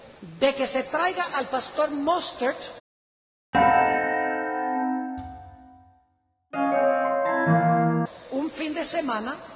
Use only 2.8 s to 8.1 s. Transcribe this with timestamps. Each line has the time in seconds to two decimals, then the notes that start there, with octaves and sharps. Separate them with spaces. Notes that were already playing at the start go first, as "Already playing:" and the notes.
3.55 C4 D#4 A4 F5 F#5 B5
6.53 C#4 D#5 F5
6.71 C4 C#5
7.04 C6
7.25 E4 A5 A#5 C7
7.46 E3 A#3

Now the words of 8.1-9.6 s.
un fin de semana